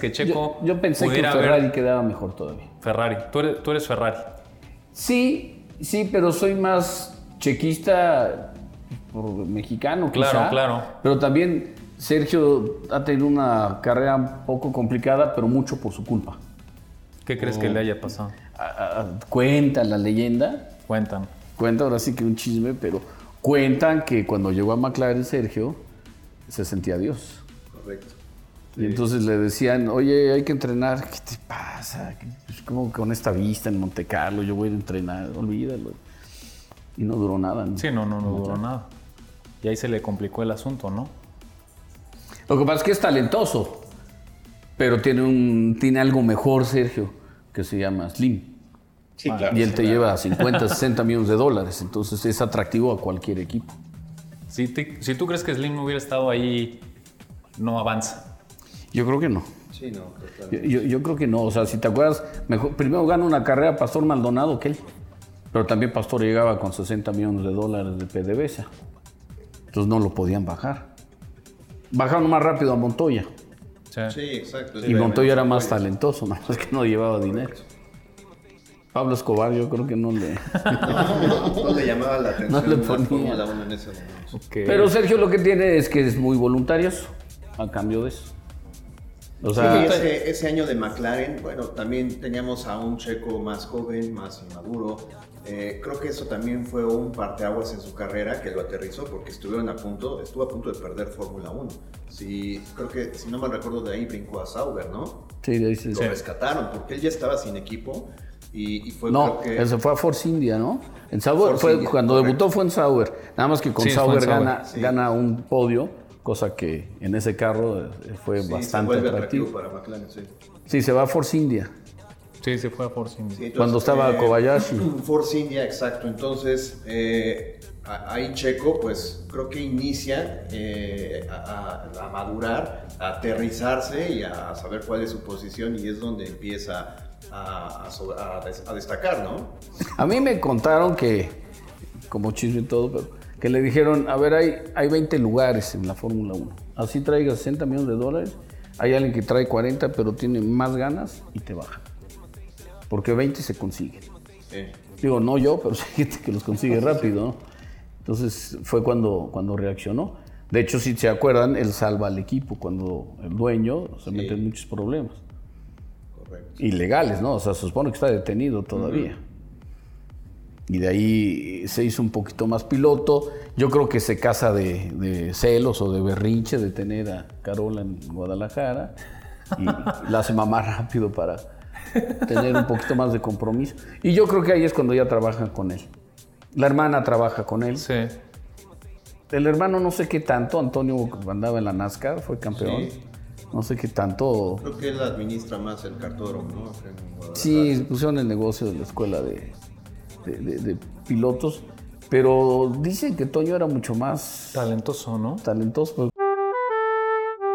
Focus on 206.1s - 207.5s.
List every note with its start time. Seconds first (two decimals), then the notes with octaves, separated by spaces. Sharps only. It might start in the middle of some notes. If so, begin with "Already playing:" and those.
206.19 G4
206.35 G4
206.53 B4
206.70 A4
207.38 G4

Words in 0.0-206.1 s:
que Checo Yo, yo pensé que Ferrari ver quedaba mejor todavía. Ferrari. Tú eres, tú eres Ferrari. Sí, sí, pero soy más chequista mexicano, Claro, quizá. claro. Pero también Sergio ha tenido una carrera un poco complicada, pero mucho por su culpa. ¿Qué crees que le haya pasado? A- a- cuenta la leyenda, Cuentan. cuenta ahora sí que un chisme, pero cuentan que cuando llegó a McLaren Sergio se sentía Dios. Correcto. Y entonces le decían, oye, hay que entrenar. ¿Qué te pasa? Es como con esta vista en Monte Carlo, yo voy a ir a entrenar, olvídalo. Y no duró nada. ¿no? Sí, no, no, no duró nada. Y ahí se le complicó el asunto, ¿no? Lo que pasa es que es talentoso, pero tiene, un, tiene algo mejor, Sergio, que se llama Slim. Sí, claro. y él te lleva 50, 60 millones de dólares, entonces es atractivo a cualquier equipo. Si, te- si tú crees que Slim no hubiera estado ahí, no avanza. Yo creo que no. Sí, no. Yo, yo- yo creo que no. O sea, si te acuerdas, mejor, primero gana una carrera Pastor Maldonado que él. Pero también Pastor llegaba con 60 millones de dólares de PDVSA. Entonces no lo podían bajar. Bajaron más rápido a Montoya. Sí. Sí, exacto. Y Montoya era más talentoso, más es que no llevaba dinero. Pablo Escobar yo creo que no le... No le llamaba la atención No le la ponía. Fórmula 1 en ese momento. Ok. Pero Sergio lo que tiene es que es muy voluntarioso a cambio de eso. O sea, Sí, ese, ese año de McLaren, bueno, también teníamos a un checo más joven, más inmaduro. Eh, creo que eso también fue un parteaguas en su carrera que lo aterrizó porque estuvieron a punto, estuvo a punto de perder Fórmula 1. Sí, creo que, si no me recuerdo, de ahí brincó a Sauber, ¿no? sí, ahí se- Lo rescataron porque él ya estaba sin equipo Y, y fue No, que- él se fue a Force India, ¿no? En Sauber, Force fue, India, cuando correcto. debutó fue en Sauber. Nada más que con Sí, Sauber, Sauber, gana, sí. gana un podio, cosa que en ese carro eh, fue sí, se bastante vuelve atractivo. para McLaren, sí. Sí, se va a Force India. Sí, se fue a Force India. Sí, entonces, Cuando estaba eh, Kobayashi. Force India, exacto. Entonces, eh, a- ahí Checo, pues creo que inicia eh, a, a- a madurar, a aterrizarse y a saber cuál es su posición y es donde empieza a, a a des- a destacar, ¿no? A mí me contaron que, como chisme y todo, pero que le dijeron, a ver, hay, hay 20 lugares en la Fórmula 1. Así traiga 60 millones de dólares. Hay alguien que trae 40, pero tiene más ganas y te baja. Porque 20 se consiguen. Sí. Digo, no yo, pero sí gente que los consigue rápido, ¿no? Entonces fue cuando, cuando reaccionó. De hecho, si se acuerdan, él salva al equipo cuando el dueño se mete en muchos problemas. Correcto. Ilegales, ¿no? O sea, se supone que está detenido todavía. Y de ahí se hizo un poquito más piloto. Yo creo que se casa de, de celos o de berrinche de tener a Carola en Guadalajara. Y la hace mamar rápido para tener un poquito más de compromiso. Y yo creo que ahí es cuando ya trabajan con él. La hermana trabaja con él. Sí. El hermano no sé qué tanto, Antonio andaba en la NASCAR, fue campeón. Sí. No sé qué tanto. Creo que él administra más el cartódromo, ¿no? Sí, pusieron el negocio de la escuela de, de- de- de pilotos, pero dicen que Toño era mucho más Talentoso, ¿no? talentoso, pero